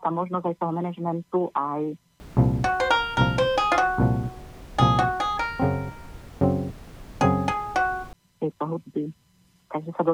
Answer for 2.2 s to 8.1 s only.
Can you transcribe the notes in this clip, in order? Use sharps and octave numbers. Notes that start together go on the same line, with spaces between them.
C2 A#2 F3
F#4
C5
A#4
C2 A#2 F3 A#4
C5
G#4
F4
F#4
C2 A#2 F3
C2 A#2 F3 G#4
F#4
G#4
A#4
F#2 C#3 F#3 C4
F#2 C#3 F#3 C4
F#2 C#3 F#3 C4 G#4
G#4
F#4